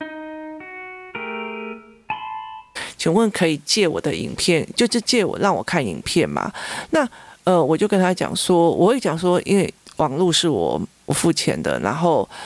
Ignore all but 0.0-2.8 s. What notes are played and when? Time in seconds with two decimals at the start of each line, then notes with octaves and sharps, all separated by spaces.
0.01 D#4
0.60 F#4
1.15 A3 G4 G#4 A#4
2.10 A5 B5 C6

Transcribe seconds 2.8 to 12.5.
请问可以借我的影片？就是借我让我看影片吗？那呃，我就跟他讲说，我会讲说，因为网络是我我付钱的，然后